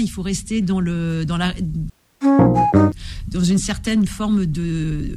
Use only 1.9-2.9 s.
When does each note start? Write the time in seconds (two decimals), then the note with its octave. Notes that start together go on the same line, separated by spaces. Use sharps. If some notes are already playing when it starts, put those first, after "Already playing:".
2.22 C#4
2.39 B1 F3 A#3
2.55 G#5
2.74 G2 F#3 D#4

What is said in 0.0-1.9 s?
il faut rester dans, le, dans, la,